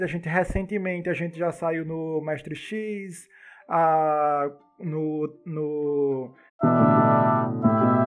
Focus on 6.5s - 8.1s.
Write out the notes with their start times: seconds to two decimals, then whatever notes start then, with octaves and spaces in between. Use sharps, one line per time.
6.62 B2 E3 G3 D4 A4 E5
6.79 A2 D3
6.97 B2
7.64 A2 E4 G4 E5
7.81 B2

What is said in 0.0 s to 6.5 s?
A gente recentemente a gente já saiu no Mestre X, a, no, no,